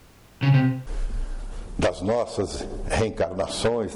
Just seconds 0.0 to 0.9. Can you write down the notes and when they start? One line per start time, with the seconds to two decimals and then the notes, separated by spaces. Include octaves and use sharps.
0.43 C#3
0.54 C3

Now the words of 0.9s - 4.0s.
das nossas reencarnações,